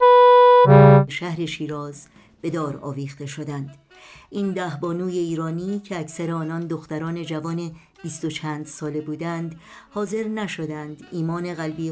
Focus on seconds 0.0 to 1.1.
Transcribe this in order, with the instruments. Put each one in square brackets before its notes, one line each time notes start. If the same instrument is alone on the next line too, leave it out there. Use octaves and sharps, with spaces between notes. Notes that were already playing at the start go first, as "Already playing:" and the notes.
[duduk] B4
[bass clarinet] C#3 [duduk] G3